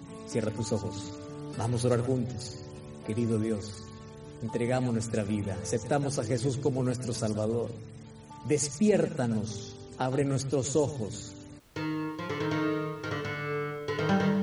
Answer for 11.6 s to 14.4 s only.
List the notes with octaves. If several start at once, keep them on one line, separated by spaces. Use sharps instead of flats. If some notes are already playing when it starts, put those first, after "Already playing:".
D#3
F3
D3
D#3
D#3
D#3
D3
D3
D3
D#3
G3
D#3